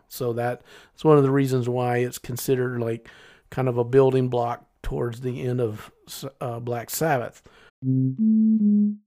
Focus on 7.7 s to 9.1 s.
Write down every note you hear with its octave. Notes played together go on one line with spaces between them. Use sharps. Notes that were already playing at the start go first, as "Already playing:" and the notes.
C3
A3
G#3